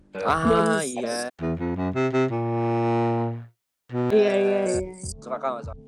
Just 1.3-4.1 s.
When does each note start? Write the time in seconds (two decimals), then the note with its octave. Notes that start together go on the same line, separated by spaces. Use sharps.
1.42 E2
1.59 F2
1.77 F#2
1.95 C3
2.13 C3
2.31 A#2
3.92 B2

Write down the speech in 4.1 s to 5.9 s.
Iya iya iya. Masuk akal masuk.